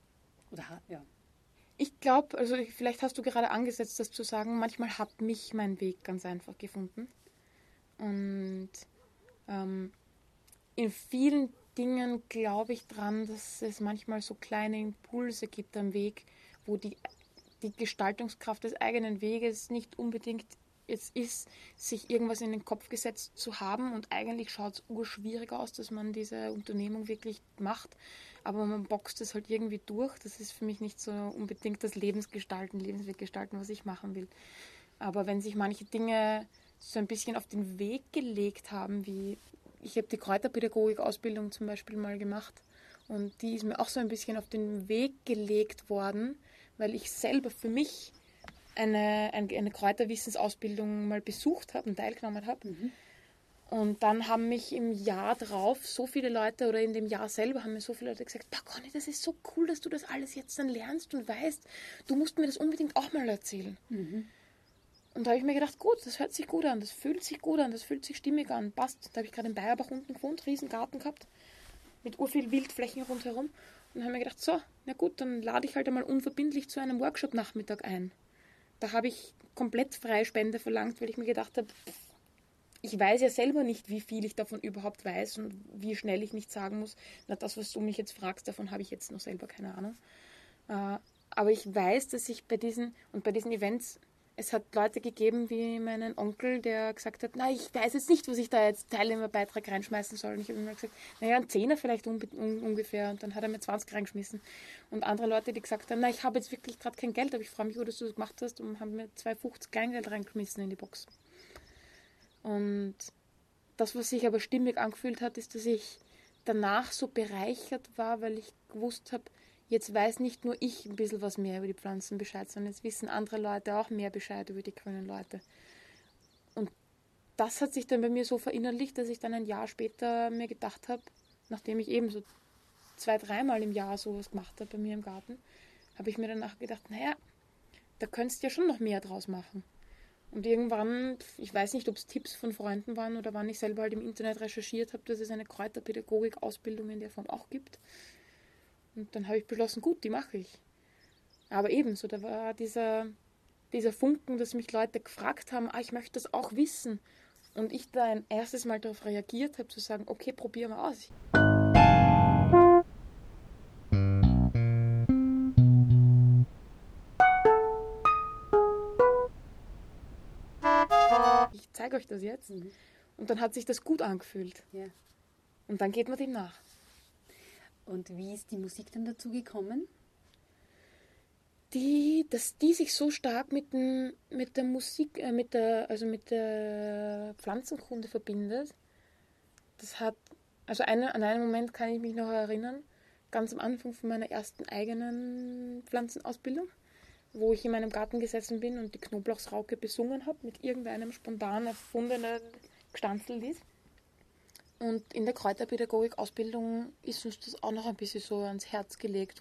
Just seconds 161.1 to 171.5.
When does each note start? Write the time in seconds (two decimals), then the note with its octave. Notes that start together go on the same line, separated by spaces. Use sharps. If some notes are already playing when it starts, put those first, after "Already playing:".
161.34 G#1 F#6
161.74 F1 G2 F5 G#5 A5
162.52 F4
163.92 G2
164.23 B1
164.55 A#2
165.09 C4
165.57 B2
165.90 B2
167.20 F#5
167.45 A4
168.05 D#6
168.53 G#4
168.99 B4
170.64 D4 E4
170.91 G#4 F5
171.10 A#3 B3
171.23 F#5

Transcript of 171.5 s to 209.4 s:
ich zeige euch das jetzt. Mhm. Und dann hat sich das gut angefühlt. Ja. Und dann geht man dem nach. Und wie ist die Musik dann dazu gekommen? die, dass die sich so stark mit, dem, mit der Musik, äh, mit der, also mit der Pflanzenkunde verbindet. Das hat, also eine, an einen Moment kann ich mich noch erinnern, ganz am Anfang von meiner ersten eigenen Pflanzenausbildung, wo ich in meinem Garten gesessen bin und die Knoblauchsrauke besungen habe mit irgendeinem spontan erfundenen Gestanzellied. Und in der Kräuterpädagogik-Ausbildung ist uns das auch noch ein bisschen so ans Herz gelegt